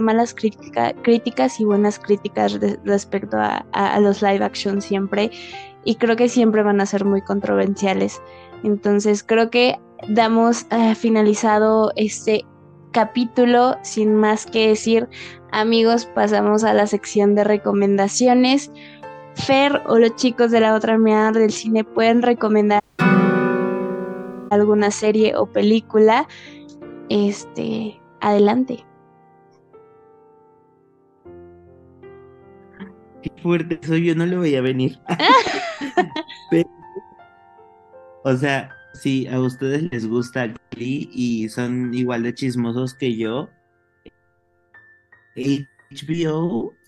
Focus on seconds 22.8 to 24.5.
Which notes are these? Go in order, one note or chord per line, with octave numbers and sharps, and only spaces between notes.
F#3 G3 B3 F#4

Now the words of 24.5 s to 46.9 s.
alguna serie o película. Este, adelante. Qué fuerte soy, yo no lo veía venir. Pero, o sea, si a ustedes les gusta Glee y son igual de chismosos que yo, HBO